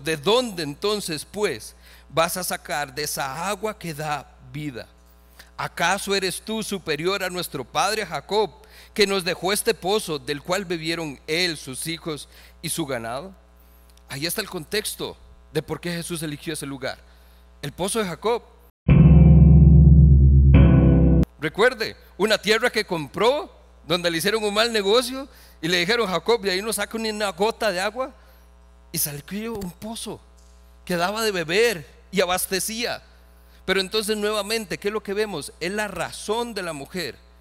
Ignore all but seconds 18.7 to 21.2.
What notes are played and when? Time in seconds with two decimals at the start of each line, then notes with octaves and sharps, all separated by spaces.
18.89 C#2 C3 D#3 F3
20.54 C2 C3 E3 F#3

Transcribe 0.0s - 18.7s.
¿De dónde entonces pues vas a sacar de esa agua que da vida? ¿Acaso eres tú superior a nuestro padre Jacob, que nos dejó este pozo del cual bebieron él, sus hijos y su ganado? Ahí está el contexto de por qué Jesús eligió ese lugar. El pozo de Jacob.